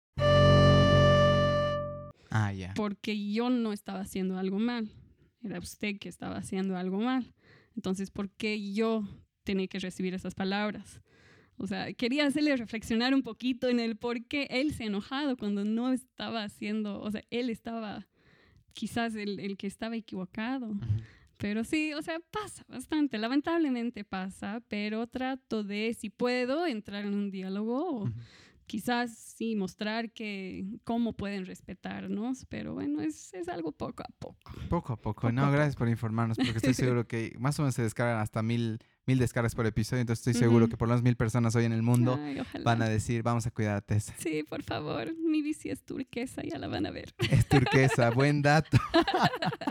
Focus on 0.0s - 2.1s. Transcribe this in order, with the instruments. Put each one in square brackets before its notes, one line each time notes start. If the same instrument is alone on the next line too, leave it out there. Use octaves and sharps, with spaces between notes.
[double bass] F#1 [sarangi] D5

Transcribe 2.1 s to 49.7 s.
Ah, ya. Porque yo no estaba haciendo algo mal. Era usted que estaba haciendo algo mal. Entonces, ¿por qué yo tenía que recibir esas palabras? O sea, quería hacerle reflexionar un poquito en el por qué él se ha enojado cuando no estaba haciendo, o sea, él estaba quizás el, que estaba equivocado. Pero sí, o sea, pasa bastante, lamentablemente pasa, pero trato de, si puedo, entrar en un diálogo o quizás sí mostrar que cómo pueden respetarnos, pero bueno, es, es algo poco a poco. Poco a poco, no, gracias por informarnos, porque estoy seguro que más o menos se descargan hasta mil, mil descargas por episodio, entonces estoy seguro que por lo menos mil personas hoy en el mundo van a decir, vamos a cuidar a Tessa. Sí, por favor, mi bici es turquesa, ya la van a ver. Es turquesa, buen dato.